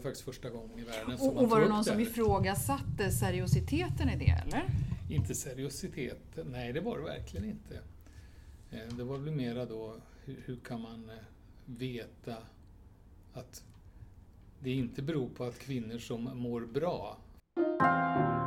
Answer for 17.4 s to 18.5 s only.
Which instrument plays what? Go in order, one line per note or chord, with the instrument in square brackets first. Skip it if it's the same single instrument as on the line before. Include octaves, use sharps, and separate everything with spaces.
[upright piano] D#4 F4
[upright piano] E2 [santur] C4 F5
[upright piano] D#2 A#2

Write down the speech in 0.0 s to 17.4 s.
faktiskt första gången i världen som Och, man och var det någon som ifrågasatte seriositeten i det, eller? Inte seriositet, nej det var det verkligen inte. Eh, Det var väl mera då, hur, hur kan man eh, veta att det inte beror på att kvinnor som mår bra